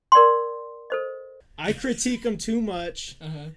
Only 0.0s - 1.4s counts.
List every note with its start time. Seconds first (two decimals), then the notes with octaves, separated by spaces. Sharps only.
0.12 A#4 D5 G5 C6
0.90 A4 C5 D#5